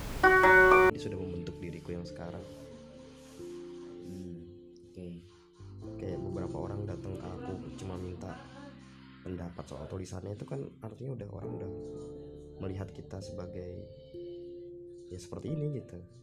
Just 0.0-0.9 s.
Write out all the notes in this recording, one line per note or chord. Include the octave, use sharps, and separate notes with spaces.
F#4
F#3
D6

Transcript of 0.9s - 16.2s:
Dia sudah membentuk diriku yang sekarang cuma minta pendapat soal tulisannya itu kan artinya udah orang udah melihat kita sebagai ya seperti ini gitu.